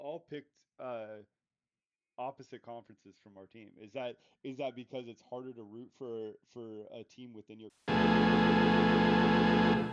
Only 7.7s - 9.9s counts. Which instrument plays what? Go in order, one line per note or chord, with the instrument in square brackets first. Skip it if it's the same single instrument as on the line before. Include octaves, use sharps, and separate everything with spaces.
[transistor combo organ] D2 B2 F3 A3 G#4